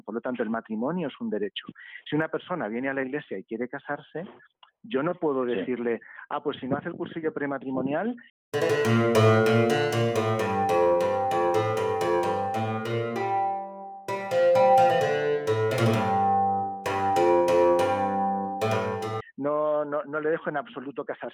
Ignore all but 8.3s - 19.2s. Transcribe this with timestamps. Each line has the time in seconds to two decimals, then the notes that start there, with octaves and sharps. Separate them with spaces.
8.54 D3
8.61 E3
8.69 D3
8.85 A#2
9.15 A2
9.46 A#2
9.70 D3
9.92 A#2
10.16 A2
10.39 G2
10.69 F2
11.01 G2
11.31 F2
11.54 A2
11.77 G2
12.01 F2
12.23 G2
12.54 A2
12.85 A#2
13.16 G3
14.08 G3
14.31 F3
14.55 G3
14.78 F3
14.90 E3
15.01 D3
15.47 A2
15.71 C3
15.78 A#2
15.86 A2
15.93 G2
16.86 G2
17.16 F2
17.48 F2
17.79 G2
18.61 A2
18.71 G2
19.02 A2